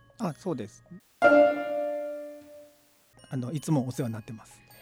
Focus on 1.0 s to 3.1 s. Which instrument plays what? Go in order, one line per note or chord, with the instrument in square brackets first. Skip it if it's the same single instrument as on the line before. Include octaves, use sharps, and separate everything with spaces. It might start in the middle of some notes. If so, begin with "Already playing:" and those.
[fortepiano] D4 F5